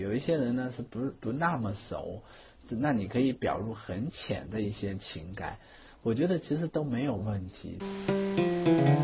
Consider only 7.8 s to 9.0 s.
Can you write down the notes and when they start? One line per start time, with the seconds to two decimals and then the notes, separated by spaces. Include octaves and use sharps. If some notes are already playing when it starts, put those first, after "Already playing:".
Already playing: G3
8.08 G3
8.37 F3
8.66 E3
8.78 C#3
8.86 D3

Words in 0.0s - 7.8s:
有一些人呢，是不不那么熟，那你可以表露很浅的一些情感。我觉得其实都没有问题。